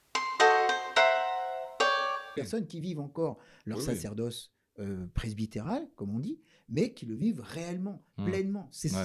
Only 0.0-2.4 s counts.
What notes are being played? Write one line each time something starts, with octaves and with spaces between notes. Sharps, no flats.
C6
F#4 A4 C5 D#5
C5
C5 E5 F#5 A#5
C#5 D5 G5